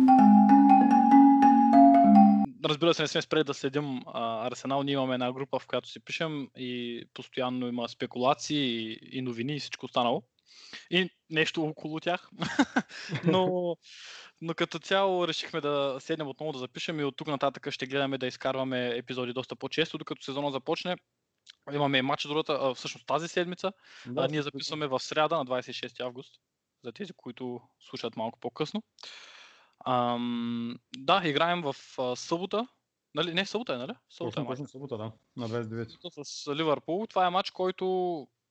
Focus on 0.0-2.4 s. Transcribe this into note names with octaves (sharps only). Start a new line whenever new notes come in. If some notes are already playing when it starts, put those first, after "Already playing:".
Already playing: C4
G5
G#3 G#5
C#4 G#5
G5
A#3
G#5
C#4 G#5
A#3 G#5
C#4 F5
F5
G#3
G5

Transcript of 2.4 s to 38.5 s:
разбира се, не сме спрели да следим а, Арсенал. Ние имаме една група, в която си пишем и постоянно има спекулации и, и новини и всичко останало. И нещо около тях. но, но като цяло решихме да седнем отново да запишем и от тук нататък ще гледаме да изкарваме епизоди доста по-често, докато сезона започне. Имаме матч другата, всъщност тази седмица. Да, а, ние записваме в среда на 26 август, за тези, които слушат малко по-късно. Ам, да, играем в а, събота. Нали? Не, събота е, нали? Събота, е точно, събота, да. На 29. С Ливърпул. Това е матч, който